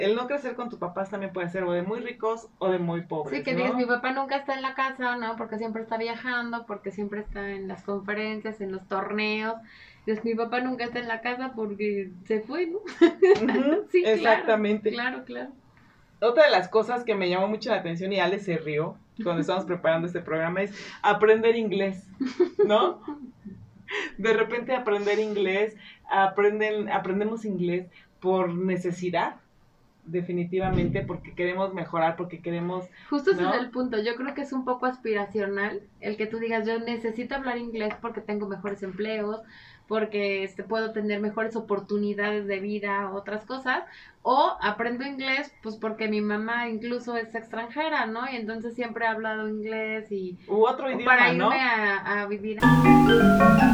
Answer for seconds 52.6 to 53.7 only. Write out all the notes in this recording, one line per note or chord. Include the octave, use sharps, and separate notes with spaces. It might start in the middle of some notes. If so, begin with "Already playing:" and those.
D#3 B3 C4 A#5 D6
B3 D4 F#4
G#4 A#4
G3
E3 G3 A3
A#3 C4 G5 G#5